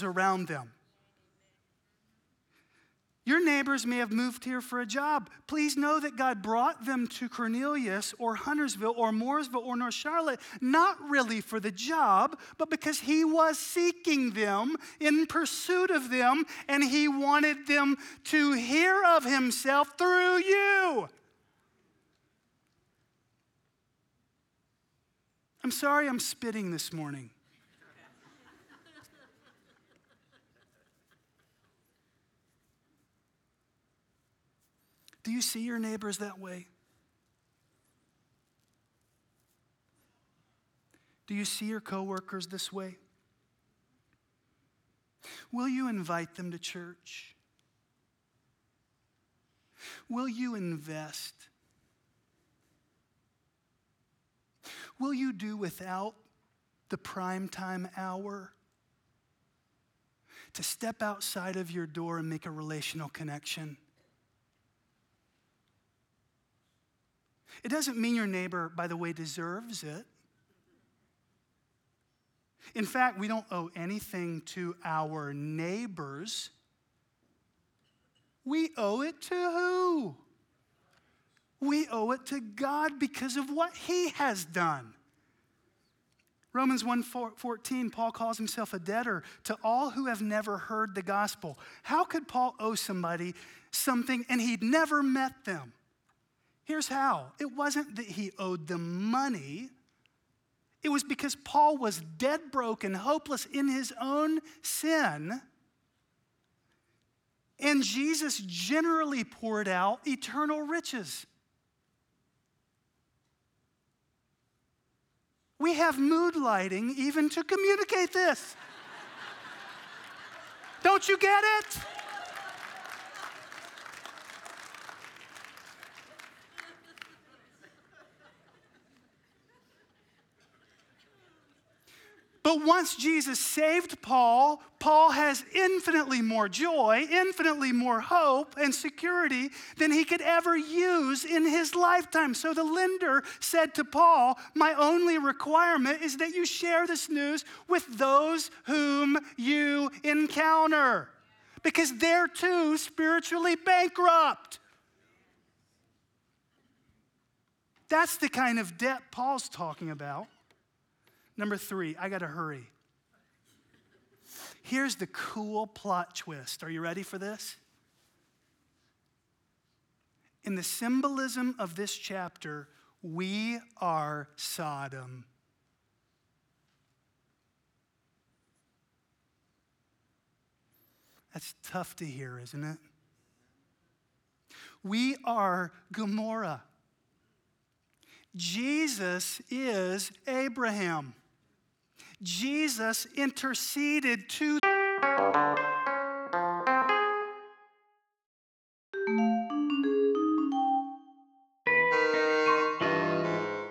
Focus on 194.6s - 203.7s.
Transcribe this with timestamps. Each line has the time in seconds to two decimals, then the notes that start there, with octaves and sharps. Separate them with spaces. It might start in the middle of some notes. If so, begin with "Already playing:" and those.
194.63 G4
195.03 C#4
195.18 G2
195.34 D3
195.57 C5
195.87 C#4
196.33 F3
196.67 C4
196.89 G#4
198.94 G4
199.07 A3
199.18 F5
199.50 D4
199.70 C#4
199.84 G#4
200.15 D#4
200.38 C#4
200.52 G5
201.67 E2 B4
201.91 D#3
202.14 D#4
202.46 C6 C#6 D#7
202.81 G2 E3 F4 D#5
203.24 G#2